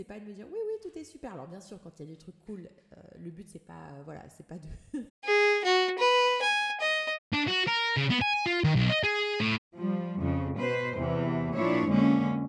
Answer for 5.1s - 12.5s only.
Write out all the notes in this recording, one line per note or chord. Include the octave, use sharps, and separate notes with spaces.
G#4
F#4
B4
G#5
D#5
D4
F#4
A#4
C#3
B3
G#5
F4
D#3
B1
D#5
G#4
A2
F3 G3
F2 C#3
B2 B4 C5
E2 C3 E3
A#2 F3 D4 E4 C#5
F2 D3 G#3 A#3 C#4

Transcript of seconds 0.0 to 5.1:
pas de me dire oui oui tout est super. Alors bien sûr quand il y a des trucs cool, euh, le but c'est pas euh, voilà c'est pas